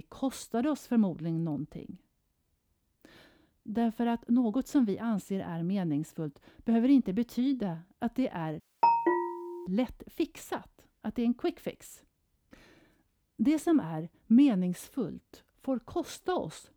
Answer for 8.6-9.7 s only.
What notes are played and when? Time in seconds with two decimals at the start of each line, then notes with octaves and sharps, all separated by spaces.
8.83 A#5
9.06 F4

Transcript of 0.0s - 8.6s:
kostade oss förmodligen någonting. Därför att något som vi anser är meningsfullt behöver inte betyda att det är